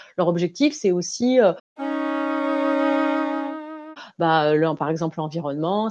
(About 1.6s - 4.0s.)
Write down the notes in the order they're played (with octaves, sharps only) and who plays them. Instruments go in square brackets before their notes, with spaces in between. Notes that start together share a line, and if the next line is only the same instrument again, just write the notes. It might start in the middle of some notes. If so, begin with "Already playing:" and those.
[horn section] C#4 [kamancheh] D#4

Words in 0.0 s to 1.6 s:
Leur objectif, c'est aussi,